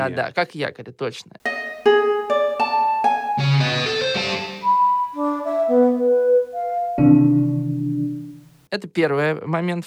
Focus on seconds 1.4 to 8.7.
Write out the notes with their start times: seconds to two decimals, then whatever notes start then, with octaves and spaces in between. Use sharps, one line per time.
1.45 D#5
1.86 G#4
2.30 D5
2.60 A5
3.04 G#5
3.38 C#3 C#4
3.60 B4 D#5
3.86 A4
4.02 C5
4.15 G3 A5
4.63 B5
5.14 D4
5.45 E5
5.68 B3
5.97 B4
6.53 F5
6.98 C3 D#3 E3 D4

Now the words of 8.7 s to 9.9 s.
Это первый момент.